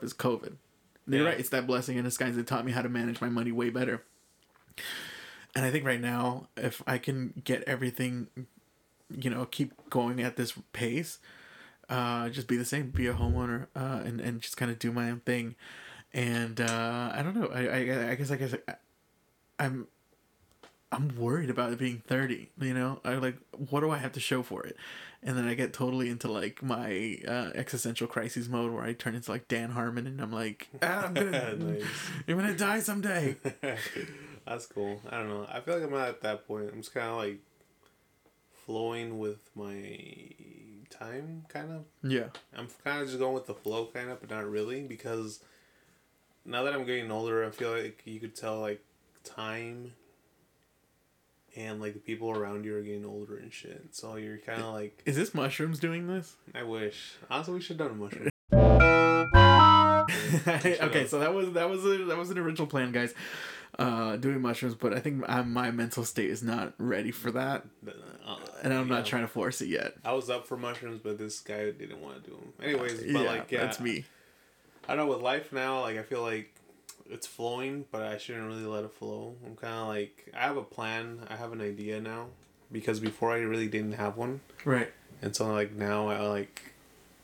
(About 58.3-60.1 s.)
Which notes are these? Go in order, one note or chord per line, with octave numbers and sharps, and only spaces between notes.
B1 F2 A2 A#3 D5
B2 E3 E5 F6 D7
G2 C#4 F4 B5 G6
D#4 A#5 E6